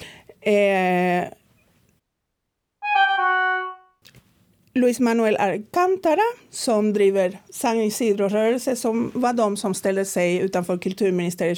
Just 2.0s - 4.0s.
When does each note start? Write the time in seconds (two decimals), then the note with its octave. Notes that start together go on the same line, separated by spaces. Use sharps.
2.84 G#5
2.95 G5
3.06 G5
3.18 F#4